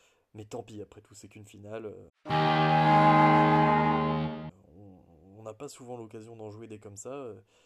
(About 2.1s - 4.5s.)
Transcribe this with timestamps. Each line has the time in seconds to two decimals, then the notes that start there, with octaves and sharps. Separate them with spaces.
2.30 D#2 D#3 G4 G#5
2.85 G#3 D#4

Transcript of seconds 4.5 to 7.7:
On n'a pas souvent l'occasion d'en jouer des comme ça.